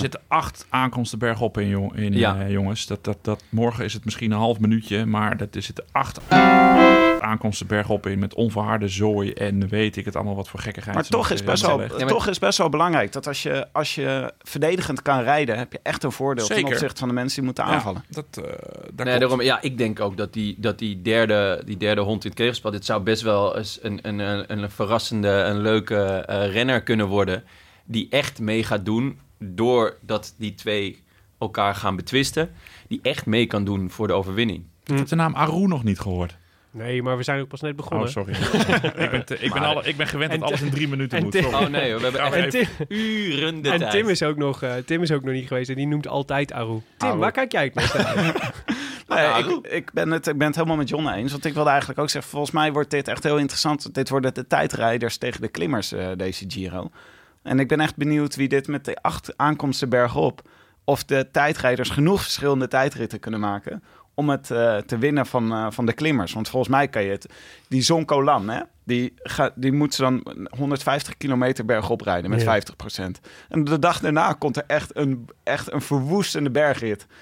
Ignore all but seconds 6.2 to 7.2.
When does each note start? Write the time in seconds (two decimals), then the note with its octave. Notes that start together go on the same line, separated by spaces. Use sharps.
6.31 F#3 G3 C4 F5
6.75 E4 C5